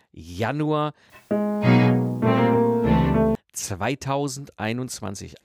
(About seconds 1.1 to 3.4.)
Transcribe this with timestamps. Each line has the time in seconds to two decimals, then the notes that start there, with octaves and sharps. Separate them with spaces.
1.31 G#3
1.62 B2 F#3 A#3 D#4 G#4
2.22 A#2 G3 A3 C4
2.37 A#3
2.53 A#3
2.84 C#2 C3 E3 A3 D4
3.14 A3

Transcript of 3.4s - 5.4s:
2021.